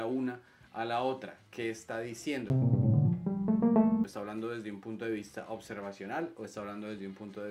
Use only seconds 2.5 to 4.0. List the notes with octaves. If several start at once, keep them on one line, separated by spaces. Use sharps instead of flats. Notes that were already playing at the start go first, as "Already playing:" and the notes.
Already playing: C3
A#2
G2
A2
D3
F3
G3
A3
A#3
A3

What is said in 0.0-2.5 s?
una a la otra. ¿Qué está diciendo?